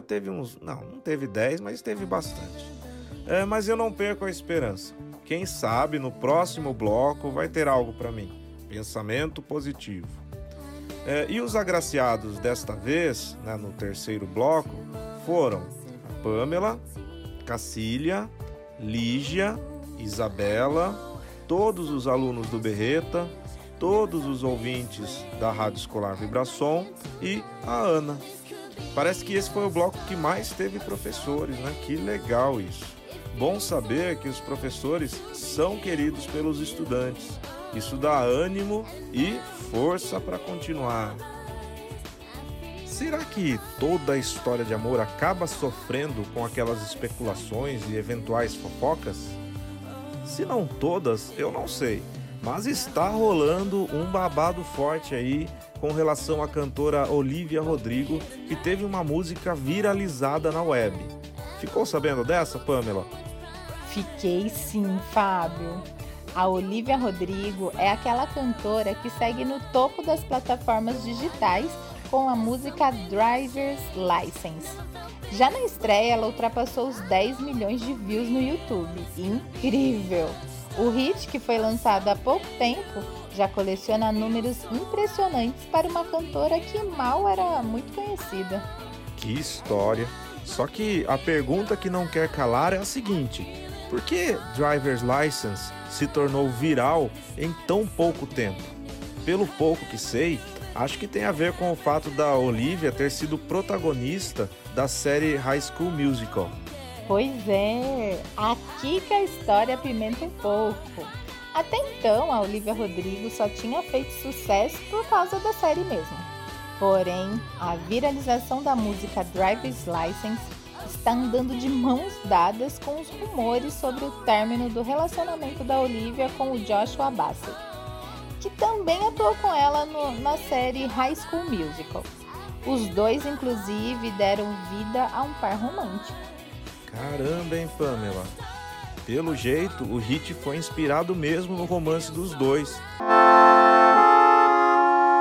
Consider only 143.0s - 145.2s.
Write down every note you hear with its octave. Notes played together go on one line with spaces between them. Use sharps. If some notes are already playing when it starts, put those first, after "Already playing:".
Already playing: A3 C4 F4
A4 A5
C#4 F4 G#4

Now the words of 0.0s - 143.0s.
teve uns. Não, não teve 10, mas teve bastante. É, mas eu não perco a esperança. Quem sabe no próximo bloco vai ter algo para mim. Pensamento positivo. É, e os agraciados desta vez, né, no terceiro bloco, foram Pamela, Cacília, Lígia, Isabela, todos os alunos do Berreta, todos os ouvintes da Rádio Escolar Vibração e a Ana. Parece que esse foi o bloco que mais teve professores, né? Que legal isso. Bom saber que os professores são queridos pelos estudantes. Isso dá ânimo e força para continuar. Será que toda a história de amor acaba sofrendo com aquelas especulações e eventuais fofocas? Se não todas, eu não sei, mas está rolando um babado forte aí com relação à cantora Olivia Rodrigo, que teve uma música viralizada na web. Ficou sabendo dessa, Pamela? Fiquei sim, Fábio. A Olivia Rodrigo é aquela cantora que segue no topo das plataformas digitais com a música Driver's License. Já na estreia, ela ultrapassou os 10 milhões de views no YouTube. Incrível! O hit, que foi lançado há pouco tempo, já coleciona números impressionantes para uma cantora que mal era muito conhecida. Que história! Só que a pergunta que não quer calar é a seguinte: por que Driver's License se tornou viral em tão pouco tempo? Pelo pouco que sei, acho que tem a ver com o fato da Olivia ter sido protagonista da série High School Musical. Pois é, aqui que a história pimenta um pouco. Até então, a Olivia Rodrigo só tinha feito sucesso por causa da série mesmo. Porém, a viralização da música Driver's License está andando de mãos dadas com os rumores sobre o término do relacionamento da Olivia com o Joshua Bassett, que também atuou com ela no- na série High School Musical. Os dois, inclusive, deram vida a um par romântico. Caramba, hein, Pamela? Pelo jeito, o hit foi inspirado mesmo no romance dos dois.